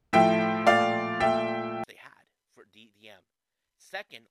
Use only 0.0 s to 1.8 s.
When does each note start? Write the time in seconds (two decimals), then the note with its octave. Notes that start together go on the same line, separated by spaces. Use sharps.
0.13 A2 F3 A3 E5 G5
0.67 A#2 A3 D5 F5
1.20 A#2 A3 E5 G5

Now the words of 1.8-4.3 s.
they had for DDM. Second